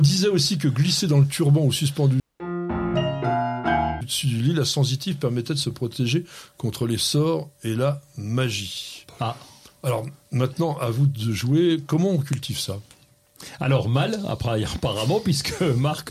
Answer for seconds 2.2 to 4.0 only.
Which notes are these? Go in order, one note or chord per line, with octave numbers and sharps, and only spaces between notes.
F3
A1 F3
C#3 D#5 F7
B2 F5
D#2 E4 F5 F#5 G#5 G6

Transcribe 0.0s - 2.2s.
disait aussi que glisser dans le turban ou suspendu